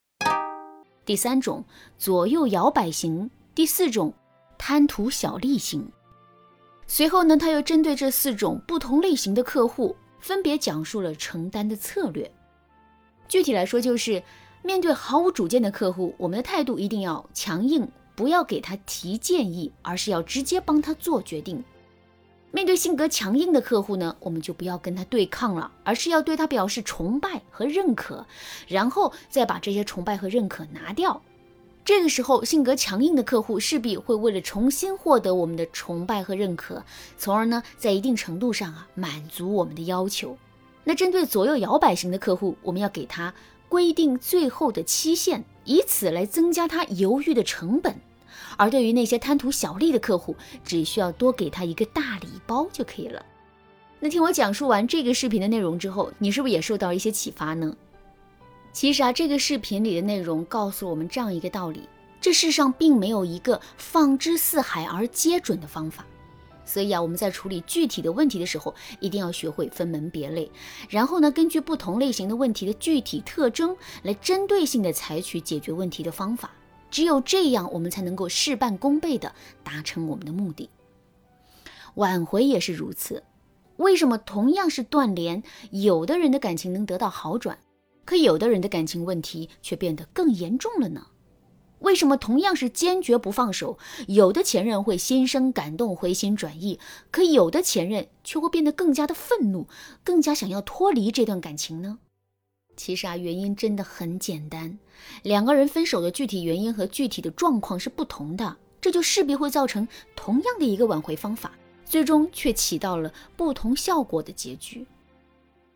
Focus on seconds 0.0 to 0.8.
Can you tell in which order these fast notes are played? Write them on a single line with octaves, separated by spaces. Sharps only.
G#5 D#4 G4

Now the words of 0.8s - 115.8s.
第三种左右摇摆型，第四种贪图小利型。随后呢，他又针对这四种不同类型的客户，分别讲述了承担的策略。具体来说，就是面对毫无主见的客户，我们的态度一定要强硬，不要给他提建议，而是要直接帮他做决定。面对性格强硬的客户呢，我们就不要跟他对抗了，而是要对他表示崇拜和认可，然后再把这些崇拜和认可拿掉。这个时候，性格强硬的客户势必会为了重新获得我们的崇拜和认可，从而呢，在一定程度上啊，满足我们的要求。那针对左右摇摆型的客户，我们要给他规定最后的期限，以此来增加他犹豫的成本；而对于那些贪图小利的客户，只需要多给他一个大礼包就可以了。那听我讲述完这个视频的内容之后，你是不是也受到一些启发呢？其实啊，这个视频里的内容告诉我们这样一个道理：这世上并没有一个放之四海而皆准的方法。所以啊，我们在处理具体的问题的时候，一定要学会分门别类，然后呢，根据不同类型的问题的具体特征，来针对性的采取解决问题的方法。只有这样，我们才能够事半功倍的达成我们的目的。挽回也是如此。为什么同样是断联，有的人的感情能得到好转，可有的人的感情问题却变得更严重了呢？为什么同样是坚决不放手，有的前任会心生感动回心转意，可有的前任却会变得更加的愤怒，更加想要脱离这段感情呢？其实啊，原因真的很简单，两个人分手的具体原因和具体的状况是不同的，这就势必会造成同样的一个挽回方法，最终却起到了不同效果的结局。